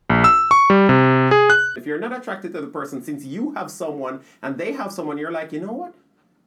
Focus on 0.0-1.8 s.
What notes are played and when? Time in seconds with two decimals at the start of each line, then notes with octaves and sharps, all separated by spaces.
0.10 A#1
0.24 E6
0.51 C#6
0.70 G3
0.89 C3
1.31 G#4
1.50 F#6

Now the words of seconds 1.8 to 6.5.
If you're not attracted to the person, since you have someone and they have someone, you're like, you know what?